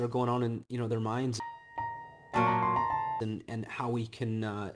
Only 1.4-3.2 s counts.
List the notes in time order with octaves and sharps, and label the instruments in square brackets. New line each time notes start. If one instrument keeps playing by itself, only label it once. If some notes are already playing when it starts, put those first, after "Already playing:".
Already playing: [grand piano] A#5
A#5
[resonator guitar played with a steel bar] A#2 F#3 A#3 [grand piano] A5
[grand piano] A#5
C6
A#5
A5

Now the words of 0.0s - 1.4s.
are going on in you know their minds